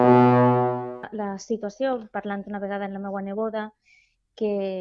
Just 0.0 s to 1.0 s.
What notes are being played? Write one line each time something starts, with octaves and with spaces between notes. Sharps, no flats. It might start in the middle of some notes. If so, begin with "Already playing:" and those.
Already playing: B2